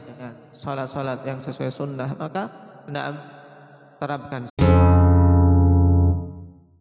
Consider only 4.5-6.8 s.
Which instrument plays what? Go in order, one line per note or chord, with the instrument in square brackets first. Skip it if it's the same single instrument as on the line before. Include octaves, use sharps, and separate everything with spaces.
[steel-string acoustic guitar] F2 C#3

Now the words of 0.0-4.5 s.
dengan sholat-sholat yang sesuai sunnah maka nah, terapkan